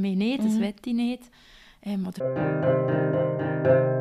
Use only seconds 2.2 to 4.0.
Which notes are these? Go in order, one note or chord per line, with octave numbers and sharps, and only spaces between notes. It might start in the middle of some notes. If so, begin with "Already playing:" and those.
Already playing: C3
D#3 G3
C3
D#3 G3
C3
D#3 G3
C3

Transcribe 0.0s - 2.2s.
mich nicht, das mhm. will ich nicht. Ähm, oder